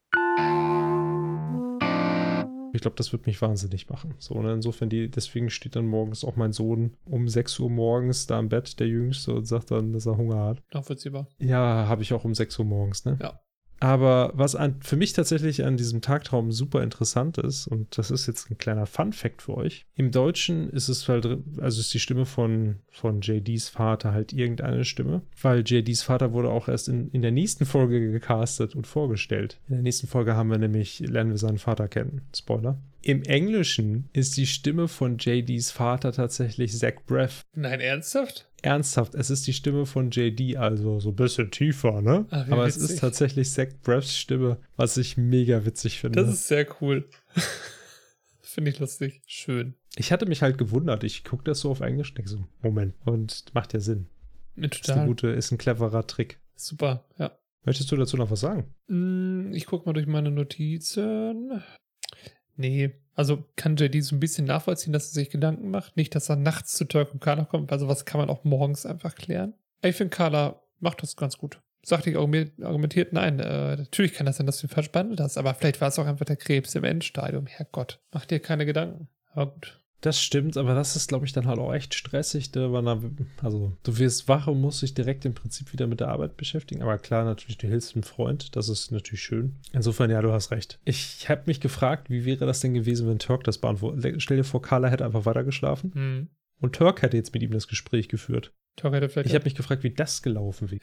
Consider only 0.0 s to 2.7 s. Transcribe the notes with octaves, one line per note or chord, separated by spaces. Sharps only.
F4 A5 F#6
D#2
B3
A2 F3 C4 D4 D#4